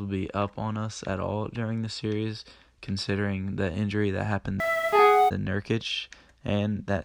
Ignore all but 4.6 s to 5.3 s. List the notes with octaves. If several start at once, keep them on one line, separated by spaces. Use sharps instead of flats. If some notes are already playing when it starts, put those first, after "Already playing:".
Already playing: E5
G#4 A5
F#5